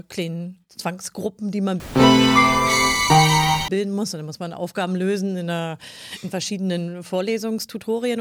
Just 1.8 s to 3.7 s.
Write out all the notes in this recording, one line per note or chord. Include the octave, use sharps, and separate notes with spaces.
C3 A3 A4 B4 B5
D6 C7
B5 B6 C#7
D#3 G5 A#5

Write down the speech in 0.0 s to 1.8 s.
kleinen Zwangsgruppen, die man